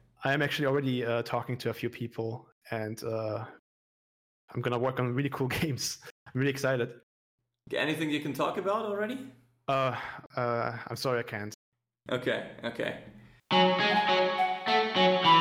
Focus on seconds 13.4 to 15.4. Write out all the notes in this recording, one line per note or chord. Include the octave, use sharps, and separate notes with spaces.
F#3 G#5
G#3
F#5
G#5
F#3
F#5
A3 F#5
F#3 G#5
E3 B5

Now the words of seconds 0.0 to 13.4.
I am actually already uh, talking to a few people, and uh, I'm gonna work on really cool games. I'm really excited. Anything you can talk about already? Uh, uh, I'm sorry, I can't. Okay. Okay.